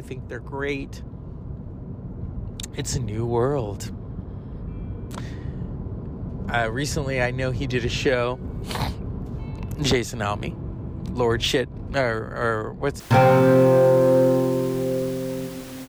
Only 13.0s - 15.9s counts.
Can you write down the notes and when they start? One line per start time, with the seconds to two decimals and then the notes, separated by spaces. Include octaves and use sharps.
13.11 C3 F3 C4